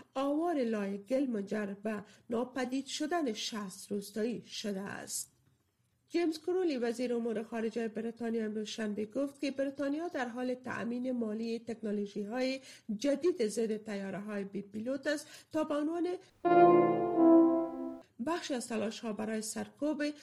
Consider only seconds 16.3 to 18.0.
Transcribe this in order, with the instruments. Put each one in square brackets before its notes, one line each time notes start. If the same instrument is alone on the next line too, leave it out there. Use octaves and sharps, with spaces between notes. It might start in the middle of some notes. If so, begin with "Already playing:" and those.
[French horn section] D2 C3 E3 D4 F4
C4 E4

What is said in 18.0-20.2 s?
بخش از تلاش ها برای سرکوب